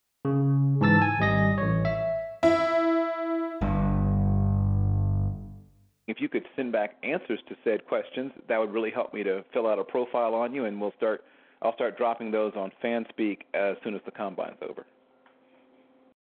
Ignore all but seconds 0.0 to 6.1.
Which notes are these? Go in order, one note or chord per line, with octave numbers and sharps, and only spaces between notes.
C#3
G#2 E3 A5 E6 A6
G#5
G#1 G3 D#5 A#6
A1 C#5
E5
E4
G1 G2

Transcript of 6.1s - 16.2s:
If you could send back answers to said questions, that would really help me to fill out a profile on you, and we'll start. I'll start dropping those on FanSpeak as soon as the combine's over.